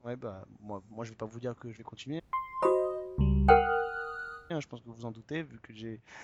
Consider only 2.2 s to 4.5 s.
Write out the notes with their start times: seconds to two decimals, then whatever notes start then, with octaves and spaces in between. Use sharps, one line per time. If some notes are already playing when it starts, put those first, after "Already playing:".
2.33 C6
2.62 F#4 C5 D#5 B5
3.18 C#2 G3
3.48 A#4 F#5 G5 D#6 F6 F#6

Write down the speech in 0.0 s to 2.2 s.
Ouais, bah moi, moi je vais pas vous dire que je vais continuer.